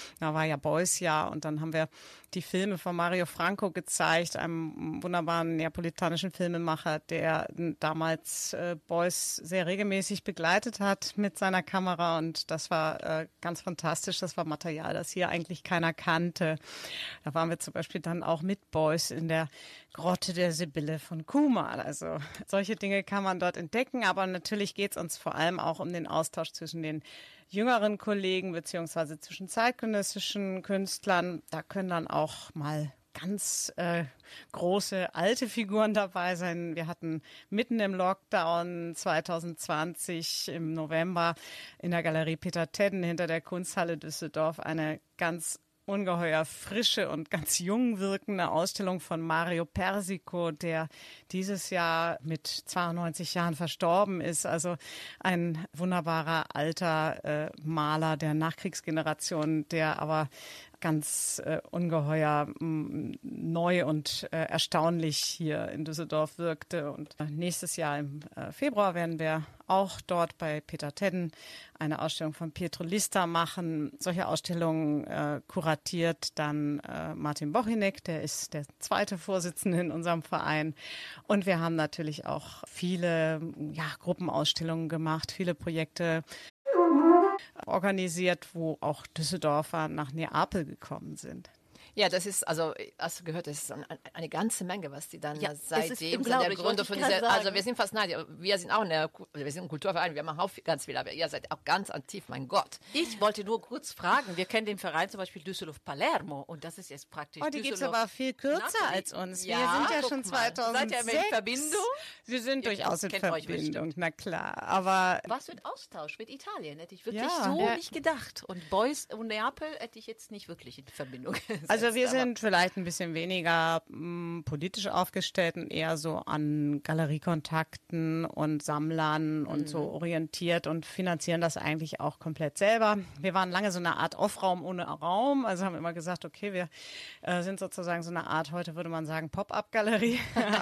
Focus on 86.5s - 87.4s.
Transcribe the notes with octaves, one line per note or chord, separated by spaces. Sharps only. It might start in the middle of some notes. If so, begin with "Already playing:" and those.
C#5
F4
E4
C#4
E4
F4
G4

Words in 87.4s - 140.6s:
organisiert, wo auch Düsseldorfer nach Neapel gekommen sind. Ja, das ist, also, hast du gehört, das ist eine, eine ganze Menge, was die dann Ja, es ist seitdem sind der Gründe wollte von dieser, also wir sind fast neidisch, wir sind auch eine, wir sind ein Kulturverein, wir machen auch ganz viel, aber ihr seid auch ganz aktiv, mein Gott. Ich wollte nur kurz fragen, wir kennen den Verein zum Beispiel Düsseldorf-Palermo und das ist jetzt praktisch Oh, die gibt's Düsseldorf- aber viel kürzer Napoli. als uns. Wir Ja, sind ja schon mal. 2006. Seid ihr in Verbindung? Wir sind Ihr durchaus in Verbindung, na klar. Aber Was für ein Austausch mit Italien, hätte ich wirklich Ja. so Ja. nicht gedacht. Und Beuys und Neapel hätte ich jetzt nicht wirklich in Verbindung gesetzt. Also wir aber- sind vielleicht ein bisschen weniger mh, politisch aufgestellt und eher so an Galeriekontakten und Sammlern und so orientiert und finanzieren das eigentlich auch komplett selber. Wir waren lange so eine Art Off-Raum ohne Raum, also haben immer gesagt, okay, wir äh, sind sozusagen so eine Art, heute würde man sagen, Pop-up-Galerie.